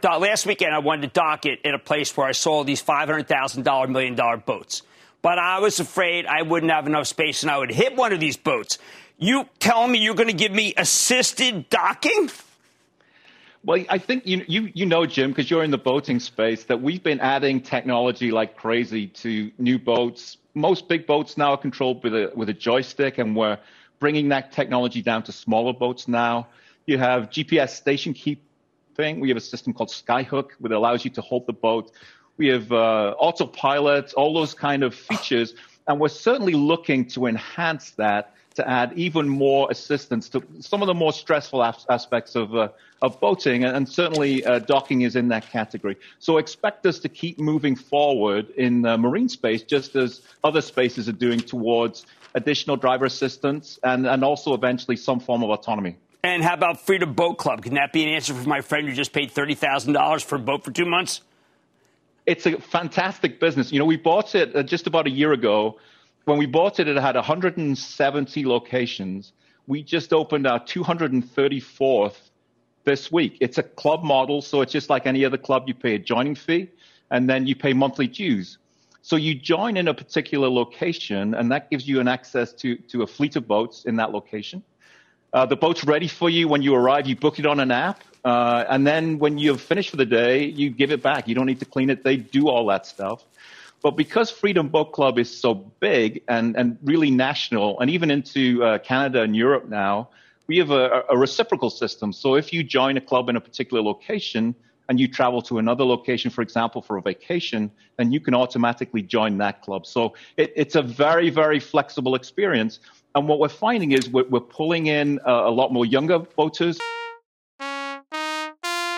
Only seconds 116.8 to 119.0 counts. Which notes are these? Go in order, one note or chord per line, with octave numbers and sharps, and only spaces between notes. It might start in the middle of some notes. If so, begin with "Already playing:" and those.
Already playing: A#4
C#4
D#4
F4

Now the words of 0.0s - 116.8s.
Dock, last weekend, I wanted to dock it in a place where I saw these five hundred thousand dollar, million dollar boats, but I was afraid I wouldn't have enough space, and I would hit one of these boats. You tell me you're going to give me assisted docking? Well, I think you you you know, Jim, because you're in the boating space, that we've been adding technology like crazy to new boats. Most big boats now are controlled with a with a joystick, and we're bringing that technology down to smaller boats now. You have GPS station keeping. We have a system called Skyhook, which allows you to hold the boat. We have uh, autopilot, all those kind of features, and we're certainly looking to enhance that to add even more assistance to some of the more stressful aspects of, uh, of boating, and certainly uh, docking is in that category. So expect us to keep moving forward in the marine space, just as other spaces are doing towards additional driver assistance and, and also eventually some form of autonomy. And how about Freedom Boat Club? Can that be an answer for my friend who just paid $30,000 for a boat for two months? It's a fantastic business. You know, we bought it uh, just about a year ago when we bought it, it had 170 locations. We just opened our 234th this week. It's a club model, so it's just like any other club. You pay a joining fee, and then you pay monthly dues. So you join in a particular location, and that gives you an access to, to a fleet of boats in that location. Uh, the boat's ready for you when you arrive. You book it on an app, uh, and then when you've finished for the day, you give it back. You don't need to clean it. They do all that stuff. But because Freedom Boat Club is so big and, and really national, and even into uh, Canada and Europe now, we have a, a, reciprocal system. So if you join a club in a particular location and you travel to another location, for example, for a vacation, then you can automatically join that club. So it, it's a very, very flexible experience. And what we're finding is we're, we're pulling in a, a, lot more younger boaters